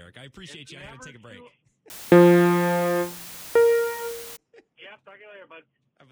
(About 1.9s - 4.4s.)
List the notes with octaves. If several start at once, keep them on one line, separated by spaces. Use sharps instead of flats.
F3
A#4